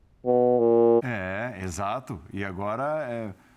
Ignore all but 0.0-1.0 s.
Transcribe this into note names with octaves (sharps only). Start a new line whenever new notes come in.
B2
A#2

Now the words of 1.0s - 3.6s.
É, exato. E agora é,